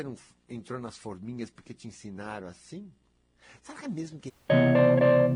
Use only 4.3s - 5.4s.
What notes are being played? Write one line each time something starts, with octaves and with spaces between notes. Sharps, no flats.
C#2 C3 E3 B3 C#5 D#5
C5 D5
C#5
C5 D5